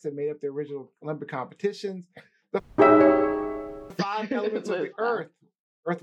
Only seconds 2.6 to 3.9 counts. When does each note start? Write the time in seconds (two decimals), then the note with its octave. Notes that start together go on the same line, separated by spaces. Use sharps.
2.78 D#4 G4 G#4 C#5 E5
3.01 C#5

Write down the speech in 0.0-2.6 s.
that made up the original Olympic competitions, the